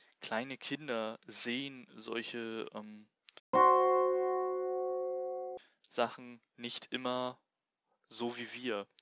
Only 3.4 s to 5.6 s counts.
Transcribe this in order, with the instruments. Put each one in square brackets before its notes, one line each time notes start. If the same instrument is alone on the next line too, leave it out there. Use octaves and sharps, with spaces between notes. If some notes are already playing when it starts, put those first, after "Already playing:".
[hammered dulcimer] F#4 C5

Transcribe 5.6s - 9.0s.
Sachen nicht immer so wie wir.